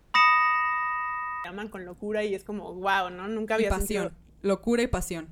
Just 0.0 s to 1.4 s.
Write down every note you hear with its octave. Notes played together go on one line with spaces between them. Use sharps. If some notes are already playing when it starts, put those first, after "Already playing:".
B5 D#6 A#6 C#7 E7